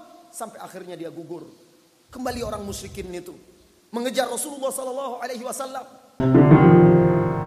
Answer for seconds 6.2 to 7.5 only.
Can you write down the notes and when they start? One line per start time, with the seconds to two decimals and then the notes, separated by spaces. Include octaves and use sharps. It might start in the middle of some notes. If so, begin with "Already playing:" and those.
Already playing: C3
6.34 D3
6.51 D#3
6.62 F3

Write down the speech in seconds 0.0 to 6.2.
sampai akhirnya dia gugur. Kembali orang musyrikin itu mengejar Rasulullah Sallallahu Alaihi Wasallam,